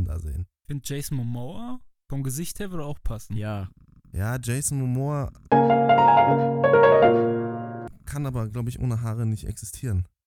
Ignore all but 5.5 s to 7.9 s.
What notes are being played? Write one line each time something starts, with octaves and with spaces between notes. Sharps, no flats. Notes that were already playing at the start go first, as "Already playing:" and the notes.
C#3 A#3 G#5
F5
F5
A#5
G#5
F5
C#3 A#3
C#5
A#4
C#5
D#5
A#2 A#3 F5